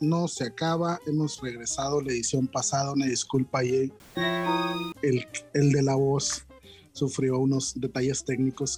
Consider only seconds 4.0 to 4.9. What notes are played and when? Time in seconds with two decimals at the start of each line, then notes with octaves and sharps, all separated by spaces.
4.17 F3 E4 C#5 G5 A#6
4.46 E4 B4 D#6